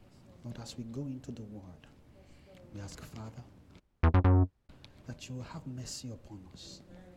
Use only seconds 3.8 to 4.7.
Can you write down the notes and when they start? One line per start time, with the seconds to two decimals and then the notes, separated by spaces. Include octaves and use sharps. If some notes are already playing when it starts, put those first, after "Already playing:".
4.03 E2
4.14 F#2
4.24 F#2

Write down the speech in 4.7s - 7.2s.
that you will have mercy upon us.